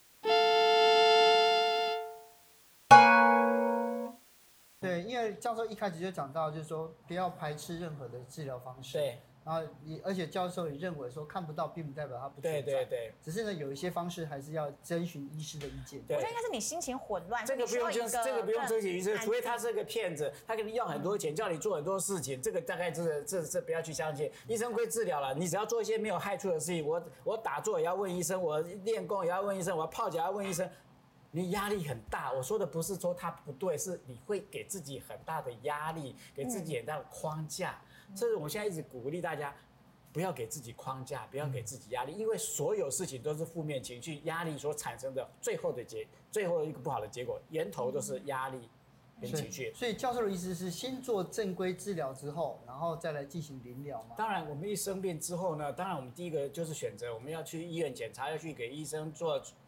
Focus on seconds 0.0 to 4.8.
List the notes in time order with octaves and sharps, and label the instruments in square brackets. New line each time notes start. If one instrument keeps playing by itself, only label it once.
[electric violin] A4 F5
[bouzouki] A#3 B4 C#5 G#5